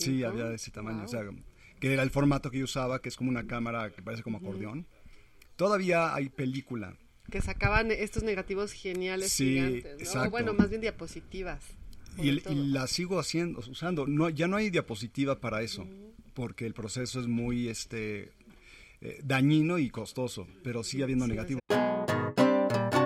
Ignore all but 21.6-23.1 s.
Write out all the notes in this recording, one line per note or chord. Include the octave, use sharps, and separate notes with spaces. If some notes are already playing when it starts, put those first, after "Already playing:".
B1 G2 B2 G#3 G#4
G#2 B2 D#3
G3 C4 D4 G4 C6
A#2 G3
G2 C3 D4 F#4 A5